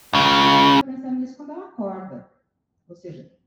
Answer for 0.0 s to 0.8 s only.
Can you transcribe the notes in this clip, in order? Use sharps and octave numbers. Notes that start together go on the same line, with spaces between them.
C#2 C#3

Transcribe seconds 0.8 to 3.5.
pensando nisso quando ela acorda. Ou seja,